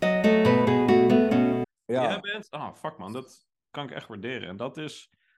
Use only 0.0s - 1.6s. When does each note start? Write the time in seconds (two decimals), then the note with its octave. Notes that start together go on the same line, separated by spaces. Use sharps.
0.02 F#3 D#5
0.24 A3 D#5
0.45 B2 B4
0.67 B2 G#4
0.88 A3 F#4
1.09 A3 B3
1.31 B2 C#4